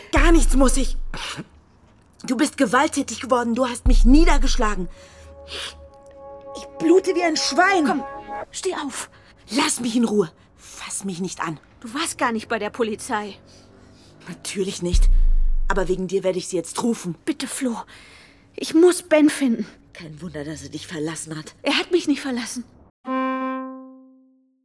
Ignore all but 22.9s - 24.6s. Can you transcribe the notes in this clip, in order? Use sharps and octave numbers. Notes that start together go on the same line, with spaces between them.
C4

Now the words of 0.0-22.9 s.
Gar nichts muss ich. Du bist gewalttätig geworden. Du hast mich niedergeschlagen. Ich blute wie ein Schwein. Komm, steh auf. Lass mich in Ruhe. Fass mich nicht an. Du warst gar nicht bei der Polizei. Natürlich nicht. Aber wegen dir werde ich sie jetzt rufen. Bitte, Flo. Ich muss Ben finden. Kein Wunder, dass er dich verlassen hat. Er hat mich nicht verlassen.